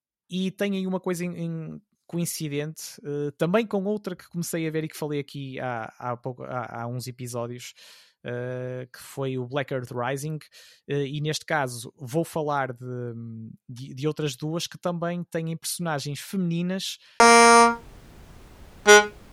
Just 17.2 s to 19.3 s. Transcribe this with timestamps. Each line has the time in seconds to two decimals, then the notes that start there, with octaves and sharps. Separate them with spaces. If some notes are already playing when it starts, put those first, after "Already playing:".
Already playing: A#3
18.88 G#3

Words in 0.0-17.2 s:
e tenho aí uma coisa coincidente uh, também com outra que comecei a ver e que falei aqui há, há, pouco, há, há uns episódios. que foi o Black Earth Rising, e neste caso vou falar de, de, de outras duas que também têm personagens femininas